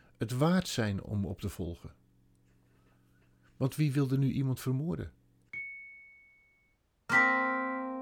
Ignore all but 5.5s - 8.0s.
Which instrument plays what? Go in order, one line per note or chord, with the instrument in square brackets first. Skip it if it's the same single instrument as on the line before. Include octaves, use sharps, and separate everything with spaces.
[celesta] C#7
[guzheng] A#3 C4 A#4 [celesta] F6 B6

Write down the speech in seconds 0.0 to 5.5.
het waard zijn om op te volgen. Want wie wil er nu iemand vermoorden?